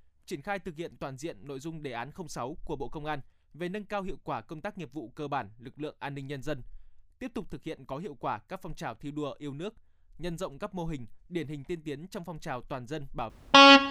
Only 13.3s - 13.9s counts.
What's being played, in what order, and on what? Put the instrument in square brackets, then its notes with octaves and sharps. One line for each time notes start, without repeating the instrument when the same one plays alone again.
[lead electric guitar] C#4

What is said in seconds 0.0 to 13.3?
triển khai thực hiện toàn diện nội dung đề án 06 của Bộ Công an về nâng cao hiệu quả công tác nghiệp vụ cơ bản lực lượng an ninh nhân dân, tiếp tục thực hiện có hiệu quả các phong trào thi đua yêu nước, nhân rộng các mô hình điển hình tiên tiến trong phong trào toàn dân bảo